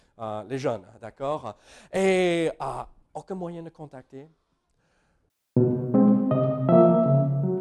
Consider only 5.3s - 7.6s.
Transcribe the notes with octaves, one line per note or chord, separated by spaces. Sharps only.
B2
G#3 C4
C3 D#5
F3 A#3 E5
C#3
F#3